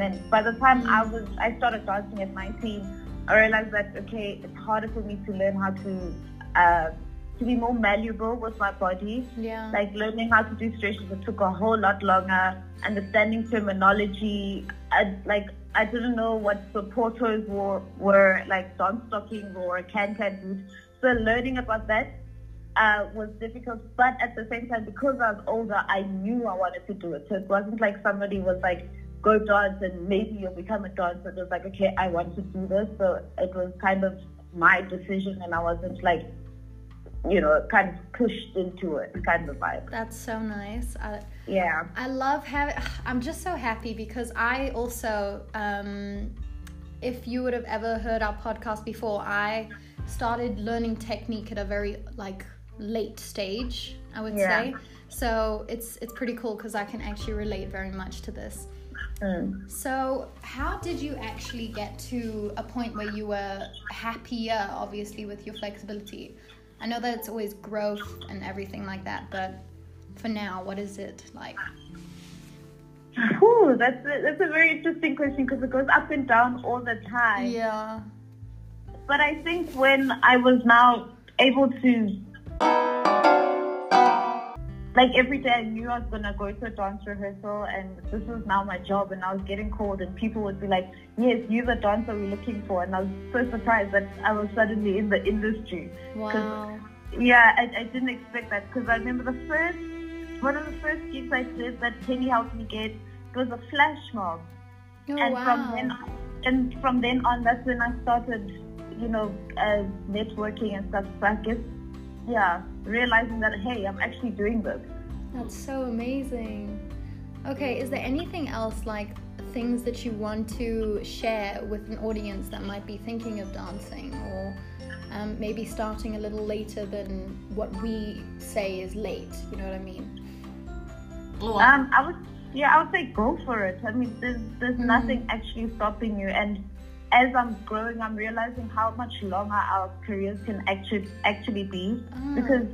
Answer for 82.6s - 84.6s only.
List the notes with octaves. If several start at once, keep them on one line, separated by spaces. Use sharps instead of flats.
B3 D#4 E4 A4
G#3 F#4 D5
C4 D4 F#4 C#5 F5
B3 F#4 F5 G5
A#3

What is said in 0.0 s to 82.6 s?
then by the time I was, I started dancing at 19. I realized that okay, it's harder for me to learn how to uh, to be more malleable with my body. Yeah. Like learning how to do stretches, it took a whole lot longer. Understanding terminology, I, like I didn't know what supporters were, were like dance stocking or can can boots. So learning about that uh, was difficult, but at the same time, because I was older, I knew I wanted to do it. So it wasn't like somebody was like, go dance and maybe you'll become a dancer. It was like, okay, I want to do this. So it was kind of my decision and I wasn't like, you know, kind of pushed into it kind of vibe. That's so nice. I, yeah. I love having, I'm just so happy because I also, um, if you would have ever heard our podcast before, I started learning technique at a very like late stage, I would yeah. say. So it's it's pretty cool because I can actually relate very much to this. Mm. So, how did you actually get to a point where you were happier, obviously, with your flexibility? I know that it's always growth and everything like that, but for now, what is it like? Ooh, that's a, that's a very interesting question because it goes up and down all the time. Yeah. But I think when I was now able to,